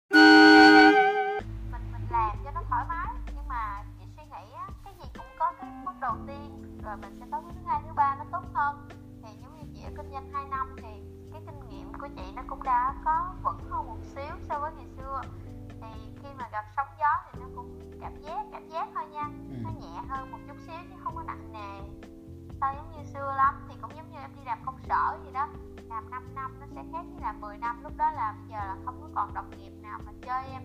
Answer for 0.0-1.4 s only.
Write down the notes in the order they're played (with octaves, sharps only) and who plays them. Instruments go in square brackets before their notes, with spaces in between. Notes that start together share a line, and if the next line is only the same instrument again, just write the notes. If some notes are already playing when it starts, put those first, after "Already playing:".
[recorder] D#4 [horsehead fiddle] G#4 G5 [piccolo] F#6